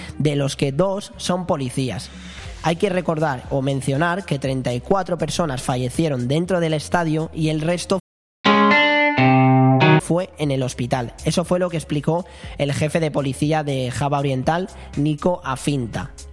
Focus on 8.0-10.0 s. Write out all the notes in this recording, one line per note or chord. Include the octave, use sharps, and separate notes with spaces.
G#3 C#4
D4
C3
D#3 F#3